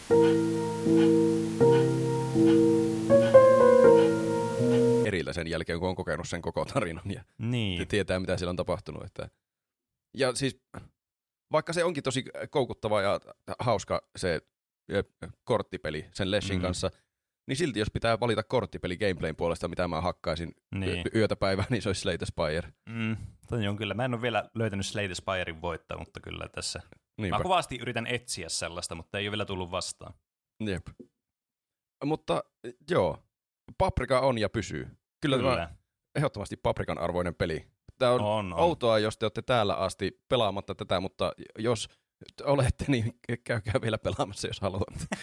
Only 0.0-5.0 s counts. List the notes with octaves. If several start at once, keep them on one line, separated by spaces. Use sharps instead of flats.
A2 E3 A#4
A2 E3
C3 E3 A#4
A2 E3
A#2 C#5
C5
B4
A2 E3 A#4
B2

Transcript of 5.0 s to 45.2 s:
eriltä sen jälkeen, kun on kokenut sen koko tarinan ja niin. tietää, mitä siellä on tapahtunut. Että... Ja siis, vaikka se onkin tosi koukuttava ja hauska se korttipeli sen Leshin Mm. kanssa, niin silti jos pitää valita korttipeli gameplayn puolesta, mitä mä hakkaisin Niin. y- yötä päivää, niin se olisi Slay the Spire. Mm, toi on kyllä. Mä en ole vielä löytänyt Slay the Spirein voittaa, mutta kyllä tässä. Niinpä. Mä kovasti yritän etsiä sellaista, mutta ei ole vielä tullut vastaan. Jep. Mutta joo, Paprika on ja pysyy. Kyllä, kyllä. tämä ehdottomasti Paprikan arvoinen peli. Tämä on, On, on. outoa, jos te olette täällä asti pelaamatta tätä, mutta jos olette, niin käykää vielä pelaamassa, jos haluatte.